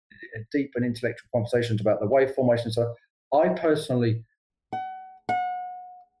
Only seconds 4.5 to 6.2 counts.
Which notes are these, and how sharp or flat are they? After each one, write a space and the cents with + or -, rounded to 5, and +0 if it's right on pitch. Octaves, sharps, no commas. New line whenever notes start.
F#5 +30
F#5 -30